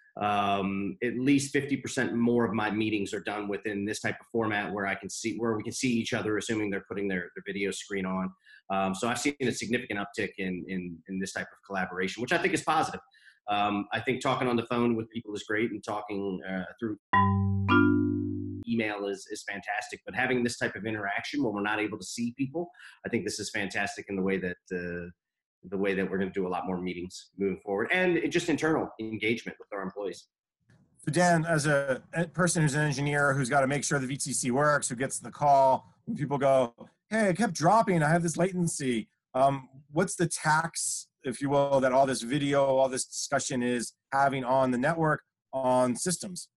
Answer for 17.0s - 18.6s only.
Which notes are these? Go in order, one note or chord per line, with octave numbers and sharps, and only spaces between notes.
G2 G3
B3 D4 F4